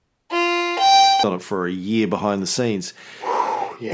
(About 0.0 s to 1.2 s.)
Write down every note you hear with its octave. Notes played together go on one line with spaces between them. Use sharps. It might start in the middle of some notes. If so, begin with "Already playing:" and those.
F4
G5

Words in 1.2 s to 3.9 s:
on it for a year behind the scenes, Yeah.